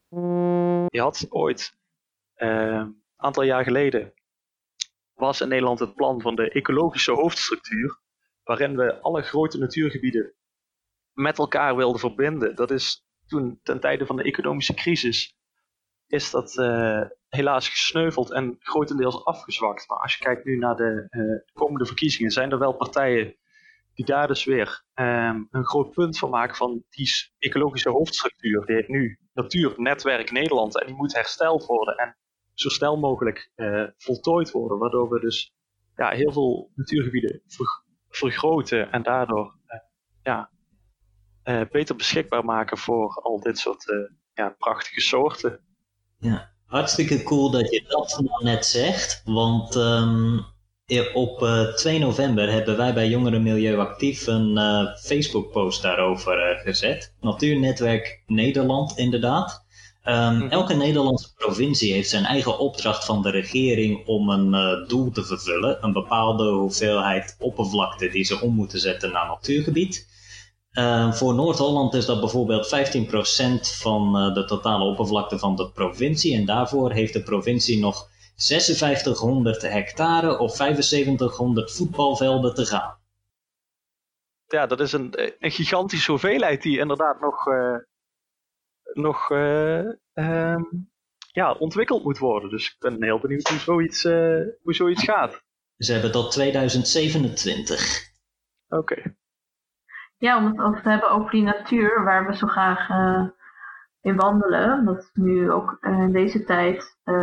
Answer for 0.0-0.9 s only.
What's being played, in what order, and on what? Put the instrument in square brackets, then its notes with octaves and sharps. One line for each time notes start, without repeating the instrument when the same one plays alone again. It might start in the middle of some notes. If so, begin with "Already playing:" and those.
[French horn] F3